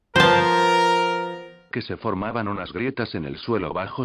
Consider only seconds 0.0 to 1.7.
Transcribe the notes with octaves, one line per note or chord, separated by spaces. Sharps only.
F3 B3 A#4 C5 A5